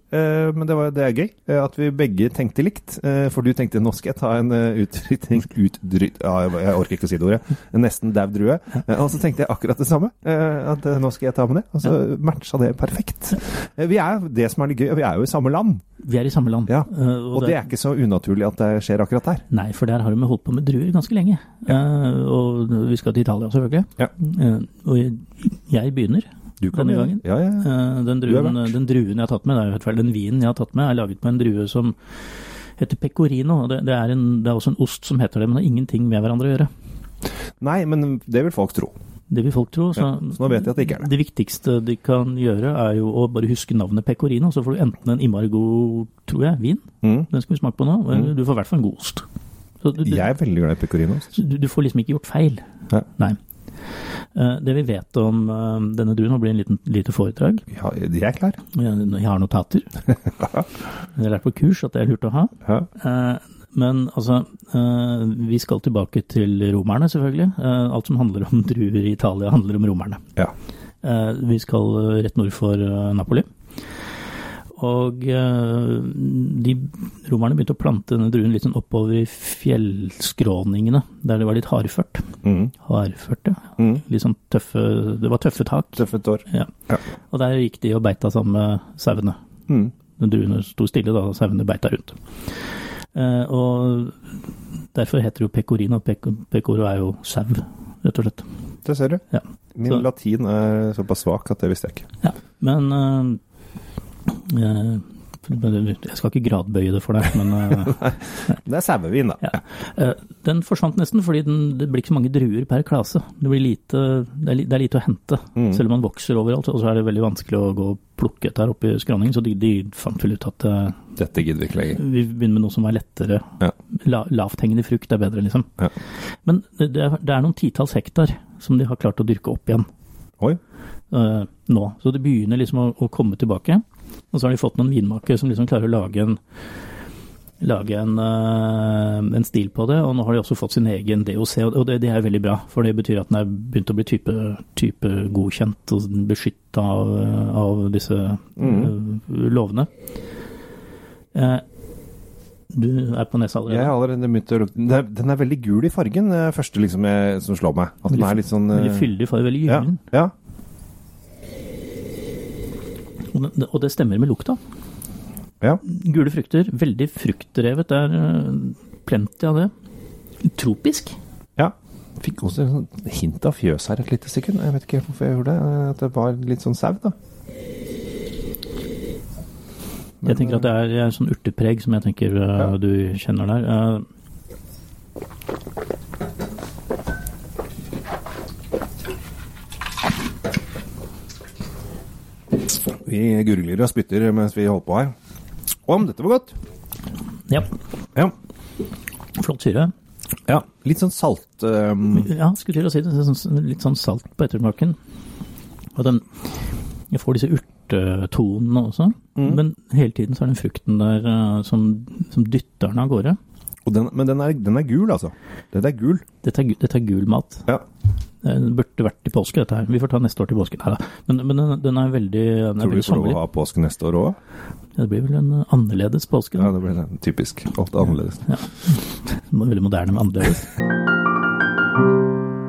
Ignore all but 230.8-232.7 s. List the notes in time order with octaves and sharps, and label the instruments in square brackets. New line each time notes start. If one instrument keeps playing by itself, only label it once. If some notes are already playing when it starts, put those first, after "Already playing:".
Already playing: [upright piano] A#2 F3 A#6
G6
F6
D6
D6
F6
G6
F6
C3 G3 D6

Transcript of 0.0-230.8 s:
Eh, men det, var, det er gøy eh, at vi begge tenkte likt. For du tenkte nå skal jeg ta en uh, utdryt, ja, jeg, orker ikke å si det ordet. En nesten dau drue. Og så tenkte jeg akkurat det samme. at nå skal jeg ta med det. Og så matcha det perfekt. Vi er det som er litt gøy, vi er jo i samme land. Vi er i samme land. Ja. Og det er ikke så unaturlig at det skjer akkurat der. Nei, for der har de holdt på med druer ganske lenge. Ja. og vi skal til Italia, selvfølgelig. Ja. Og jeg, begynner. Denne gangen? Ja, ja, ja. Eh, Den druen, den druen jeg har tatt med, det er den vinen jeg har tatt med, er laget på en drue som heter pecorino. Det, det, er en, det er også en ost som heter det, men det har ingenting med hverandre å gjøre. Nei, men det vil folk tro. Det vil folk tro. Så, så nå vet jeg at det ikke er det. Det viktigste de kan gjøre, er jo å bare huske navnet pecorino. Så får du enten en Imargo, tror jeg, vin. Mm. Den skal vi smake på nå. Mm. Du får i hvert fall en god ost. Du, du, Jeg er veldig glad i pecorino. du, du får liksom ikke gjort feil. Ja. Nei. Eh, Det vi vet om eh, denne druen, nå blir en liten, lite foredrag. Ja, de er klar. Jeg har notater. Jeg har lært på kurs at det er lurt å ha. Ja. Eh, Men altså, vi skal tilbake til romerne, selvfølgelig. Alt som handler om druer i Italia, handler om romerne. Ja. Vi skal rett nord for Napoli. Og eh, de romerne begynte å plante denne druen litt sånn oppover i fjellskråningene, der det var litt hardført. Mm. Hardført, ja. Mm. Litt sånn tøffe Det var tøffe tak. Tøffet tår. Ja. Ja. Og der gikk de og beita sammen med sauene. Mm. Den druene sto stille da og sauene beita rundt. Eh, og derfor heter det jo pecorino. Pec- Pecoro er jo sau, rett og slett. Det ser du. Ja. Min Så- latin er såpass svak at det visste jeg ikke. Ja. Men eh, Jeg skal ikke gradbøye det for deg, men eh, Det er sauevin, da. ja. Eh, den forsvant nesten fordi den, det blir ikke så mange druer per klase. Det, blir lite, det, er, det er lite å hente. Mm. Selv om man vokser overalt, og så er det veldig vanskelig å gå og plukke dette her oppe i skråningen. Så de, de fant vel ut at eh, Dette gidder vi ikke lenger. vi begynner med noe som er lettere. Ja. La, lavthengende frukt er bedre, liksom. Ja. Men det det er, det er noen titalls hektar som de har klart å dyrke opp igjen Oi. Uh, nå. Så det begynner liksom å, å komme tilbake. Og så har de fått noen vinmakere som liksom klarer å lage en lage en, eh, en, stil på det. Og nå har de også fått sin egen DOC, og det, det er veldig bra. For det betyr at den er begynt å bli type, type godkjent og beskytta av, av, disse mm. lovene. Eh, du er på nesa allerede? Jeg har allerede begynt å lukte Den er veldig gul i fargen, det første liksom jeg, som slår meg. At den er litt sånn Veldig fyldig farge, veldig gyllen. Ja, ja. Og, det, stemmer med lukta. Ja. Gule frukter, veldig fruktdrevet. Det er uh, plenty av det. Tropisk. Ja. Fikk også et hint av fjøs her et lite sekund. Jeg vet ikke hvorfor jeg gjorde det. At det var litt sånn sau, da. Jeg tenker at det er, er sånn urtepreg som jeg tenker uh, ja. du kjenner der. Vi gurgler og spytter mens vi holder på her. Om dette var godt. Ja. ja. Flott syre. Ja. Litt sånn salt um... Ja, skulle til å si det. Litt sånn salt på ettersmaken. Og den Jeg får disse urtetonene også. Mm. Men hele tiden så er den frukten der uh, som, som, dytter den av gårde. Den, men den er, den er, gul, altså? Dette er gul? Dette er, dette er gul mat. Ja. Den burde vært i påske, dette her. Vi får ta neste år til påske. Nei da. Men, men den, den, er veldig den Tror du vi får lov å ha påske neste år òg? Ja, det blir vel en annerledes påske. Da. Ja, det blir det. typisk. Alt annerledes. Ja. Veldig moderne med annerledes.